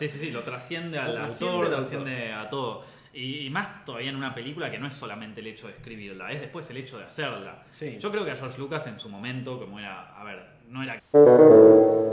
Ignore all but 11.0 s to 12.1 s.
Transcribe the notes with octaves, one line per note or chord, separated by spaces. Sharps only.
D3
B2
D#3
A2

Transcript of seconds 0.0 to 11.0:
Sí, sí, sí, lo trasciende al Lo trasciende autor, lo trasciende a todo. Y, y más todavía en una película que no es solamente el hecho de escribirla, es después el hecho de hacerla. Sí. Yo creo que a George Lucas en su momento, como era, a ver, no era